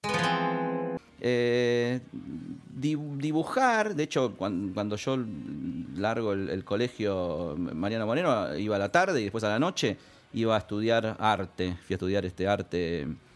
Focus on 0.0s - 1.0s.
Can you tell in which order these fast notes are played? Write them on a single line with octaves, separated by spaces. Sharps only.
G#3 B3 F3 E3 C4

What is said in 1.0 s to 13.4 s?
eh, di- dibujar. De hecho, cuan- cuando, yo largo el, colegio Mariano Moreno, iba a la tarde y después a la noche iba a estudiar arte. Fui a estudiar este arte